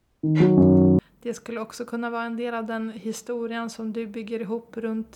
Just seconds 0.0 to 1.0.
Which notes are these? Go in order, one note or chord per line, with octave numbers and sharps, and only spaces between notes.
D#3
F#3
F#2